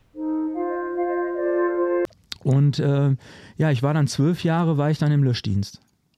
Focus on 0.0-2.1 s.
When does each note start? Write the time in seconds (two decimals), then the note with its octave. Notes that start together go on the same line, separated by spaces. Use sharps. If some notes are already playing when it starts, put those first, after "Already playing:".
0.13 D#4 A4 C5
0.54 F4 C5 F5
0.67 D#5
0.94 F4 C5 F5
1.08 D#5
1.21 D#5
1.35 F4 A4 C5 D5
1.76 F4 A4 C5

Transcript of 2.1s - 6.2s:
Und äh, ja, ich war dann zwölf Jahre, war ich dann im Löschdienst.